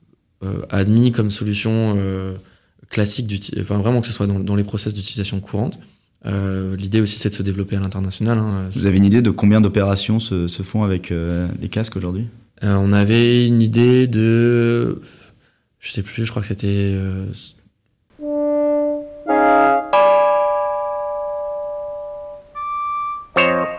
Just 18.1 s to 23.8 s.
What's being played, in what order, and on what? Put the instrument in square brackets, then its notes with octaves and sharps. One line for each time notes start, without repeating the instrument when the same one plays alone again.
[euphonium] D4
[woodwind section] C#4 G#4 F5 [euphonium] D#4
[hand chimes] D5 G#5 B5 D6
[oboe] D6
[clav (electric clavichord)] F2 C5 C#5 [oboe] D#5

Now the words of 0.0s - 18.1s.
euh, admis comme solution euh, classique, d'uti- enfin vraiment que ce soit dans, dans les process d'utilisation courante. Euh, L'idée aussi, c'est de se développer à l'international. hein. Vous avez une idée de combien d'opérations se, se font avec euh, les casques aujourd'hui? Euh, on avait une idée de, je sais plus, je crois que c'était, euh,